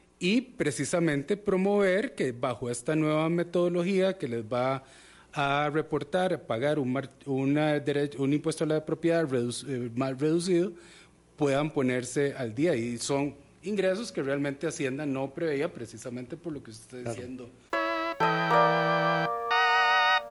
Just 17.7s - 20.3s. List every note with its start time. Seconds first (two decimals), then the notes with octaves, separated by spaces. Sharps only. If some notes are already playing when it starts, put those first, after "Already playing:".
17.73 E4 C#5
18.20 E3 A4 D#5 G5
18.50 A#3 D5
19.51 F#5 A#5 D#6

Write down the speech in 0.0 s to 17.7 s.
y precisamente promover que bajo esta nueva metodología que les va a reportar, pagar un, una un impuesto a la propiedad eh, más reducido, puedan ponerse al día. Y son ingresos que realmente Hacienda no preveía precisamente por lo que usted está diciendo,